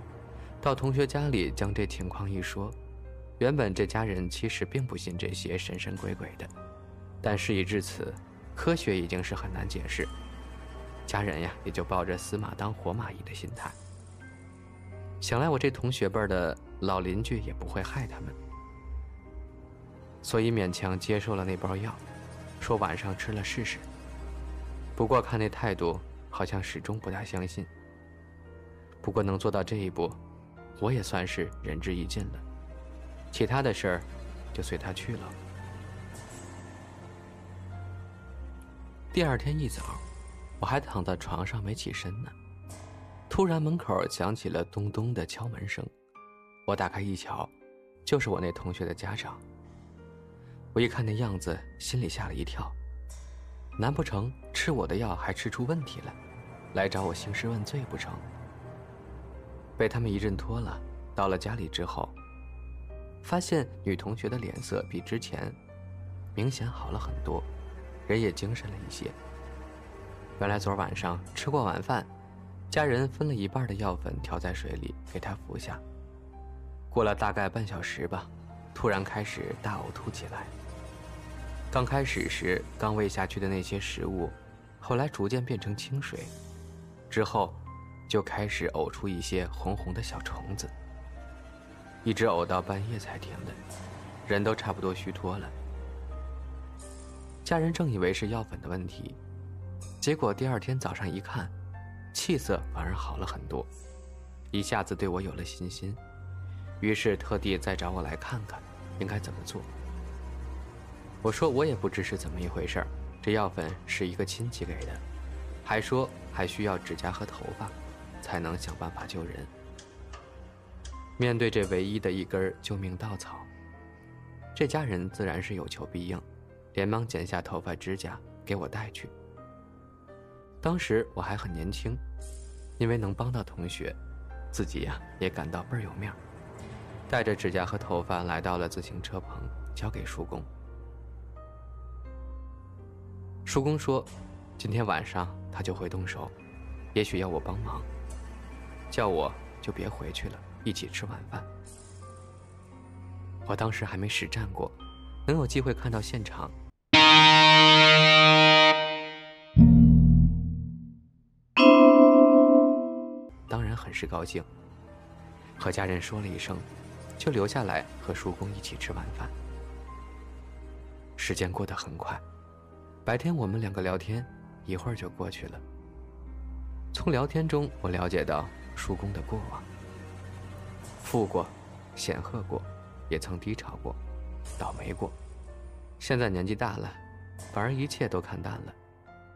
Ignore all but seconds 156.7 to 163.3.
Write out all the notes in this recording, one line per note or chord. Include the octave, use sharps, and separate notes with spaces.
D#4 A#4
E1 E2 A#3
B3 C4 D4 E4 C5 E5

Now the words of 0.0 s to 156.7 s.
到同学家里将这情况一说，原本这家人其实并不信这些神神鬼鬼的，但事已至此，科学已经是很难解释，家人呀也就抱着死马当活马医的心态。想来我这同学辈的老邻居也不会害他们。所以勉强接受了那包药，说晚上吃了试试。不过看那态度，好像始终不大相信。不过能做到这一步，我也算是仁至义尽了。其他的事儿，就随他去了。第二天一早，我还躺在床上没起身呢，突然门口响起了咚咚的敲门声。我打开一瞧，就是我那同学的家长。我一看那样子，心里吓了一跳。难不成吃我的药还吃出问题来，来找我兴师问罪不成？被他们一阵拖了，到了家里之后，发现女同学的脸色比之前明显好了很多，人也精神了一些。原来昨晚上吃过晚饭，家人分了一半的药粉调在水里给她服下。过了大概半小时吧，突然开始大呕吐起来。刚开始时，刚喂下去的那些食物，后来逐渐变成清水，之后，就开始呕出一些红红的小虫子，一直呕到半夜才停的，人都差不多虚脱了。家人正以为是药粉的问题，结果第二天早上一看，气色反而好了很多，一下子对我有了信心，于是特地再找我来看看，应该怎么做。我说我也不知是怎么一回事儿，这药粉是一个亲戚给的，还说还需要指甲和头发，才能想办法救人。面对这唯一的一根救命稻草，这家人自然是有求必应，连忙剪下头发指甲给我带去。当时我还很年轻，因为能帮到同学，自己呀也感到倍儿有面儿，带着指甲和头发来到了自行车棚，交给叔公。叔公说：“今天晚上他就会动手，也许要我帮忙。叫我就别回去了，一起吃晚饭。”我当时还没实战过，能有机会看到现场，